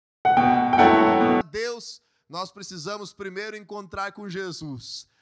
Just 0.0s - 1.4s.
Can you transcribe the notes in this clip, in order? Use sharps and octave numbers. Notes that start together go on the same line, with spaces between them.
F#5
B2 G5
G5
F#3 A3 E4 F#5
B2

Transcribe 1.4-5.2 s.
Deus, nós precisamos primeiro encontrar com Jesus.